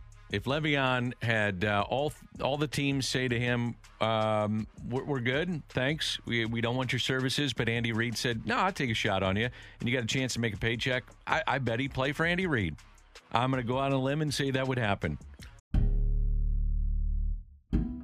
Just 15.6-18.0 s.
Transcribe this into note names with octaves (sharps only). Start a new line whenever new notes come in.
D1
B3 E4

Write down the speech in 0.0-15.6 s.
if Le'Veon had uh, all all the teams say to him, um, we're, "We're good, thanks. We we don't want your services," but Andy Reid said, "No, I'll take a shot on you," and you got a chance to make a paycheck. I, I bet he'd play for Andy Reid. I'm going to go out on a limb and say that would happen.